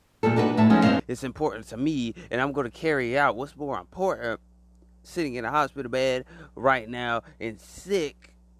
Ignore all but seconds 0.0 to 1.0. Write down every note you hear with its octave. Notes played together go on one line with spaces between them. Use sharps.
E2 A#2 G3 A4
D4 D#4 F#4 G4 B4
A2 E5 A5
F3 G#3 B3 C#4 D#4
G2 C4 C5 D#5 F5